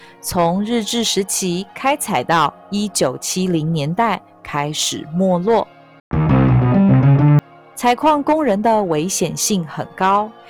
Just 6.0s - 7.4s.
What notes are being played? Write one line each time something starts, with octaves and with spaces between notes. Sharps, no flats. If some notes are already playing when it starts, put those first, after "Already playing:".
D#2
C2
B1
B2
G3
C3
C#3
D3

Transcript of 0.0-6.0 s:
从日治时期开采到一九七零年代开始没落。